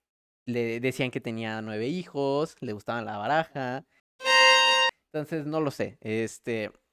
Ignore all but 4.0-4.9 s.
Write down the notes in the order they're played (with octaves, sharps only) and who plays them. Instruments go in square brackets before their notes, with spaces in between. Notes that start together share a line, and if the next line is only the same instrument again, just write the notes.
[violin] C5 A#5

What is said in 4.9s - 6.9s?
Entonces, no lo sé. Este,